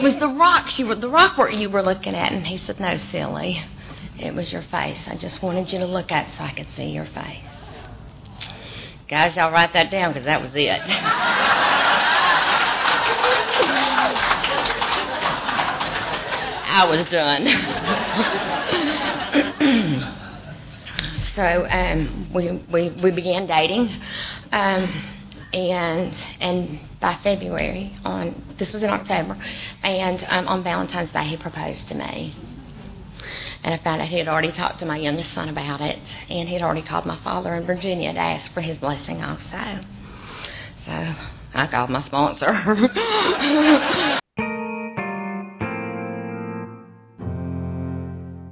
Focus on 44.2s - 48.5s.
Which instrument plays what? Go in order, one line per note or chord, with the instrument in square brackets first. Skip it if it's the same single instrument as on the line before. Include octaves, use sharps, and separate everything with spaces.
[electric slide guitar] A3 A#4 D#5
F#3 G3 F4
A2 F3 A#3 C4
[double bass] F2 C3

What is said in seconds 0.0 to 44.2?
was the rocks you were the rock where you were looking at and he said, No, silly. It was your face. I just wanted you to look at it so I could see your face. Guys, y'all write that down because that was it. I was done. so um, we, we we began dating. Um, and and by February on this was in October, and um, on Valentine's Day he proposed to me. And I found out he had already talked to my youngest son about it, and he had already called my father in Virginia to ask for his blessing also. So I called my sponsor.